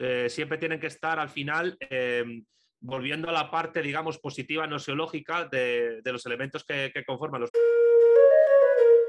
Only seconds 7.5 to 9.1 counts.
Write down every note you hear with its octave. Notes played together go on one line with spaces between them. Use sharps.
A#4
A#4
C#5
D#5
C#5
B4
A#4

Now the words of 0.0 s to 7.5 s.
siempre tienen que estar al final volviendo a la parte, digamos, positiva nociológica de, de los elementos que, que, conforman los